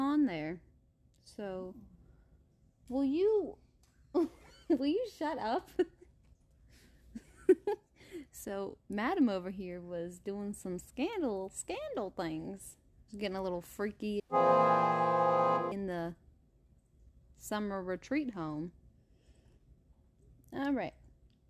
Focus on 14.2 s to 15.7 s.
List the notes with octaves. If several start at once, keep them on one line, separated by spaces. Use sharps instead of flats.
A#2 E3 F3 C4 G#4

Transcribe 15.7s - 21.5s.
in the summer retreat home. All right.